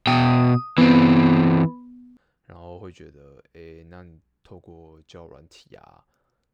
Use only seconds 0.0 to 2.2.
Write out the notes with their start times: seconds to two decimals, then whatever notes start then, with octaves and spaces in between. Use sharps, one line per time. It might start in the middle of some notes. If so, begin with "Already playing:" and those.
0.07 B2 G5 D#6
0.78 E3 B3 C4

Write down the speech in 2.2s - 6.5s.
然后会觉得，诶、那你透过交友软体啊，